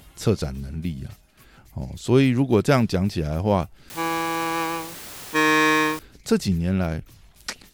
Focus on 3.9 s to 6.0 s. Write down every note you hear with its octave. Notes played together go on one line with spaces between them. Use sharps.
E3
D#3